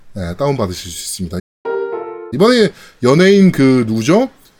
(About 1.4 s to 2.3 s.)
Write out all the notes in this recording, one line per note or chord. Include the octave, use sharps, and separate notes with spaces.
G4 A#4
F4 A4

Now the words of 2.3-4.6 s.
이번에 연예인 그 누구죠?